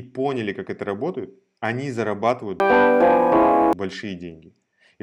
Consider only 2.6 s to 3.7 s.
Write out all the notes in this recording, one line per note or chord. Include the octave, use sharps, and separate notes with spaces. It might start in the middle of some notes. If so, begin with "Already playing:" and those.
Already playing: G3 G5
B3 D4
F3 G#5
G#3 C#4 E4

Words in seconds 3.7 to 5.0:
большие деньги. И